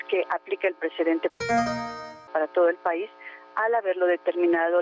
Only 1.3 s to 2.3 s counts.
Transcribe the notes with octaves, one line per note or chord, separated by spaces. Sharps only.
A#4
A#3
D#5
D#4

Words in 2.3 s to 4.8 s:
para todo el país al haberlo determinado